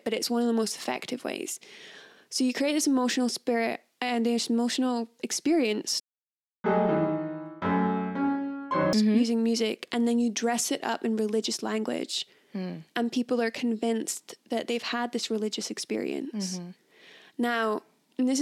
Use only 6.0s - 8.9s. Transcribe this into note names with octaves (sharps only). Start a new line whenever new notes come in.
F#3 G3 A3 G#4 A4 D#5
D#3 E3
F#2 A3
C#4
D#3 F#3 C5 C#5 C6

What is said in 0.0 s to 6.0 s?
but it's one of the most effective ways. So you create this emotional spirit and this emotional experience